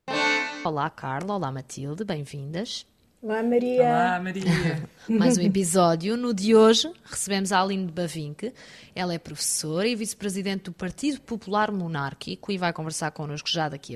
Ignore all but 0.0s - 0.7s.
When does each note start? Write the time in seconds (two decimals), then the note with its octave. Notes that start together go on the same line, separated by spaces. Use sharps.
0.08 C4
0.10 A3
0.13 D4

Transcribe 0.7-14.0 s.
Olá, Carla. Olá, Matilde. Bem-vindas. Olá, Maria. Olá, Maria. Mais um episódio. No de hoje recebemos a Aline de Bavinck. Ela é professora e vice-presidente do Partido Popular Monárquico e vai conversar connosco já daqui